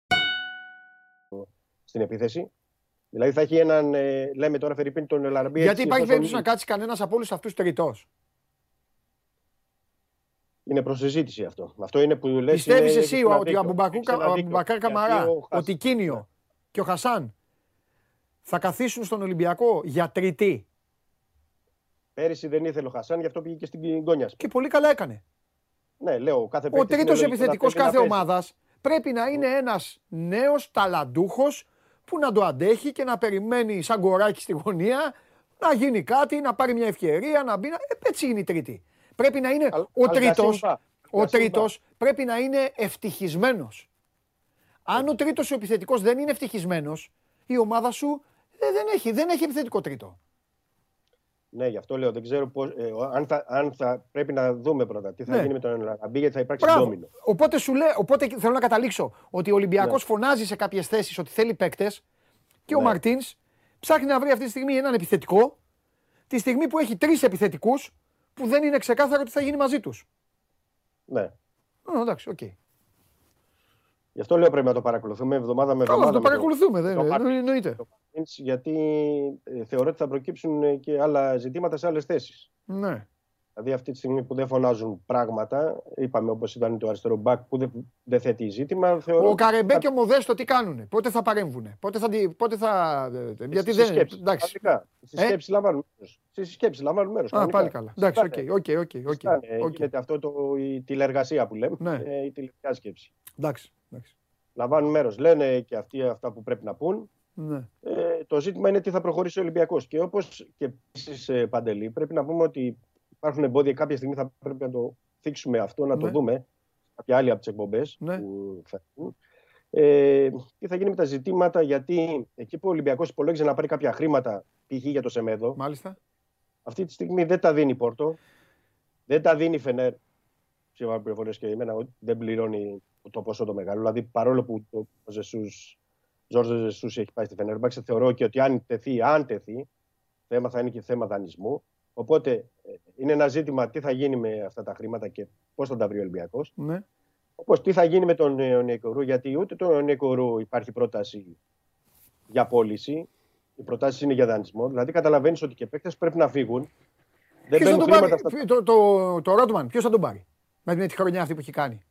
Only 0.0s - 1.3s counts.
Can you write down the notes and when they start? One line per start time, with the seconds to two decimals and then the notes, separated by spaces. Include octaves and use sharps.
0.11 F#5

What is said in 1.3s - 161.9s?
στην επίθεση. Δηλαδή θα έχει έναν, ε, λέμε τώρα Φερρυπίν τον Ελαρμπή. Γιατί έτσι, υπάρχει εφόσον περίπτωση να κάτσει κανένας από όλους αυτούς τριτός. Είναι προσυζήτηση αυτό. Αυτό είναι που λες. Πιστεύεις είναι- εσύ έχεις ένα ότι ο δίκιο. Αμπουμπακού- Έχεις ένα ο δίκιο. Αμπουμπακάρ Γιατί Καμαρά, ο ο Χασάν- Τικίνιο και ο Χασάν θα καθίσουν στον Ολυμπιακό για τριετή. Πέρυσι δεν ήθελε ο Χασάν, γι' αυτό πήγε και στην Κόνια. Και πολύ καλά έκανε. Ναι, λέω κάθε Ο παίκτης τρίτος είναι λογικό να επιθετικός θέλει να κάθε παίζει. ομάδας πρέπει να είναι ένας νέος ταλαντούχος που να το αντέχει και να περιμένει σαν κοράκι στη γωνία να γίνει κάτι, να πάρει μια ευκαιρία, να μπει. να- Ε, έτσι είναι η τρίτη. Πρέπει να είναι Αλ- ο Αλ τρίτος. Γκασίμπα. Ο Γκασίμπα. τρίτος πρέπει να είναι ευτυχισμένος. Αν ο τρίτος ο επιθετικός δεν είναι ευτυχισμένος, η ομάδα σου ε, δεν, έχει, δεν έχει επιθετικό τρίτο. Ναι, γι' αυτό λέω. Δεν ξέρω πώς, ε, αν, θα, αν θα πρέπει να δούμε πρώτα τι θα Ναι. γίνει με τον Ελαραμπή, γιατί θα υπάρξει Μπράβο. ντόμινο. Οπότε, σου λέω, οπότε θέλω να καταλήξω ότι ο Ολυμπιακός Ναι. φωνάζει σε κάποιες θέσεις ότι θέλει παίκτες και ο Ναι. Μαρτίνς ψάχνει να βρει αυτή τη στιγμή έναν επιθετικό τη στιγμή που έχει τρεις επιθετικούς που δεν είναι ξεκάθαρο τι θα γίνει μαζί τους. Ναι. εντάξει, οκ. Γι' αυτό λέω πρέπει να το παρακολουθούμε εβδομάδα με Καλά, εβδομάδα. θα το με παρακολουθούμε, δεν το Μαρτίν. εννοείται. Γιατί ε, θεωρώ ότι θα προκύψουν ε, και άλλα ζητήματα σε άλλες θέσεις. Ναι. Δηλαδή αυτή τη στιγμή που δεν φωνάζουν πράγματα, είπαμε όπως ήταν το αριστερό μπακ που δεν, δεν θέτει ζήτημα. Θεωρώ... Ο Καρεμπέ και ο Μοδέστο τι κάνουνε, πότε θα παρέμβουνε, πότε θα. δι- Πότε θα ε, γιατί Στις δεν. σκέψεις, Εντάξει. κανονικά. Στις Ε; σκέψεις λαμβάνουν μέρος. Στις σκέψεις λαμβάνουν μέρος. Α, κανονικά. πάλι καλά. Εντάξει, οκ, Συζητάνε. οκ, οκ, οκ, Συζητάνε. οκ. Γίνεται αυτό το, η τηλεργασία που λέμε, Ναι. ε, η τηλεργασία σκέψη. Εντάξει. εντάξει. Λαμβάνουν μέρος. Λένε και αυτοί αυτά που πρέπει να πουν. Ναι. Ε, το ζήτημα είναι τι θα προχωρήσει ο Ολυμπιακός. Και όπως και επίσης ε, Παντελή, πρέπει να πούμε ότι υπάρχουν εμπόδια. Κάποια στιγμή θα πρέπει να το θίξουμε αυτό, να το Ναι. δούμε. Κάποια άλλη από τις εκπομπές Ναι. που θα γίνουν. Ε, τι θα γίνει με τα ζητήματα, γιατί εκεί που ο Ολυμπιακός υπολόγιζε να πάρει κάποια χρήματα, π.χ. για το Σεμέδο, Μάλιστα. αυτή τη στιγμή δεν τα δίνει η Πόρτο, δεν τα δίνει η Φενέρ. Σύμφωνα με πληροφορίες και εμένα, ότι δεν πληρώνει το ποσό το μεγάλο. Δηλαδή, παρόλο που το Ζεσούς, Ζόρζε Ζεσούς έχει πάει στη Φενέρμπαξ, θεωρώ και ότι αν τεθεί, αν τεθεί, θέμα θα είναι και θέμα δανεισμού. Οπότε ε, είναι ένα ζήτημα τι θα γίνει με αυτά τα χρήματα και πώς θα τα βρει ο Ολυμπιακός. Ναι. Όπως τι θα γίνει με τον Νεκορού, γιατί ούτε τον Νεκορού υπάρχει πρόταση για πώληση. Οι προτάσεις είναι για δανεισμό. Δηλαδή, καταλαβαίνεις ότι και παίκτες πρέπει να φύγουν. Δεν Ποιος θα μπαίνουν τον χρήματα πάρει, στα το, το, το Ρότμαν, ποιος θα τον πάρει; Με, με τη χρονιά αυτή που έχει κάνει.